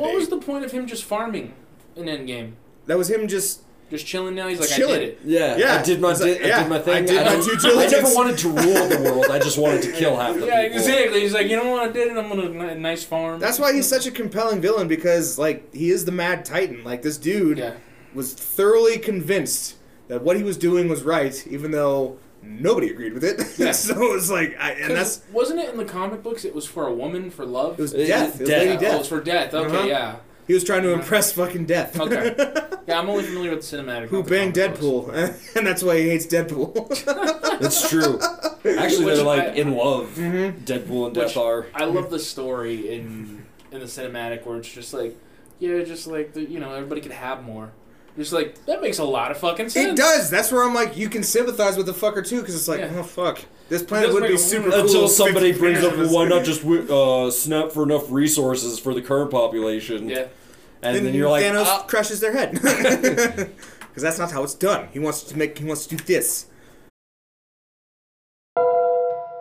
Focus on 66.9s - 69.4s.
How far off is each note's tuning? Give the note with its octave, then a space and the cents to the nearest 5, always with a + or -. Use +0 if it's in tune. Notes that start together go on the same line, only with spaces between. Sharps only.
B4 +0 F5 -25